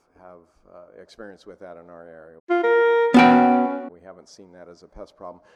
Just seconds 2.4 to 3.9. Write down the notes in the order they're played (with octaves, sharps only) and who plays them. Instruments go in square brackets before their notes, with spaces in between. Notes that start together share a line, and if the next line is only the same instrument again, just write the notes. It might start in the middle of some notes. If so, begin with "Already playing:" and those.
[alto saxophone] F4
A#4
[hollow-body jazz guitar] B3 F#4 G5 [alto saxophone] C#4